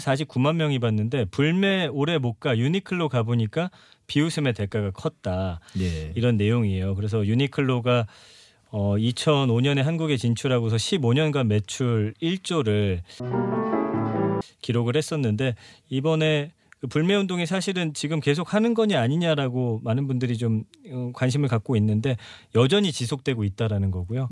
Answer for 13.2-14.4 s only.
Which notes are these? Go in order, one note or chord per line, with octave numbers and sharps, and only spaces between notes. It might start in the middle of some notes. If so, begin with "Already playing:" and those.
Already playing: B2
G3 A#3
A3
C#4 E4 G#4
A2
E3 G3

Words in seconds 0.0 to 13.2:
49만 명이 봤는데 불매 오래 못가 유니클로 가 보니까 비웃음의 대가가 컸다. 예. 이런 내용이에요. 그래서 유니클로가 어 2005년에 한국에 진출하고서 15년간 매출 1조를